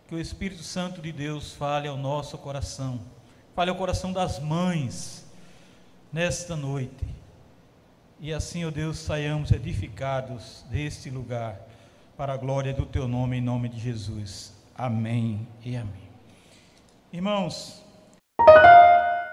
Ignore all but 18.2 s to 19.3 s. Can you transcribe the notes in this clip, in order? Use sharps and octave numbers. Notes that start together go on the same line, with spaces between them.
A#5
D#5
F#6
F5